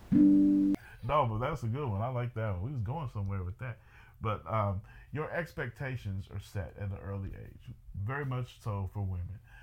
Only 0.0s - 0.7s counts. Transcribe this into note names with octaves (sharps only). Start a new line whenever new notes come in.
G3 B3 D4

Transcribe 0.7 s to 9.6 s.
no, but that's a good one. I like that one. We was going somewhere with that. But um, your expectations are set at an early age, very much so for women.